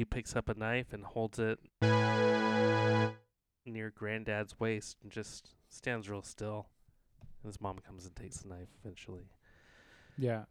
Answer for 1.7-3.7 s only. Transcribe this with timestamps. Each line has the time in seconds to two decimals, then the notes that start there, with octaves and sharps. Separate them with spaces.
1.82 A2 B4 G#5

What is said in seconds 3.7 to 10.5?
near Granddad's waist and just stands real still. And his mom comes and takes the knife eventually. Yeah,